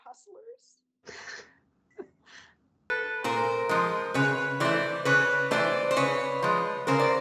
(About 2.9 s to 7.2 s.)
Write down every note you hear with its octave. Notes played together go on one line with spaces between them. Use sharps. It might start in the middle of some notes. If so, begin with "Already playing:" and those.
Already playing: A4 B4
A#2 A#4 C5
F3 G#3
C#3 B4 C#5
E3 A3 C5 D5
C#3 B4 C#5
E3 A3 C5 D5
C5
C#3 B4 C#5
F3 G#3
C#3 A#4 C5
D5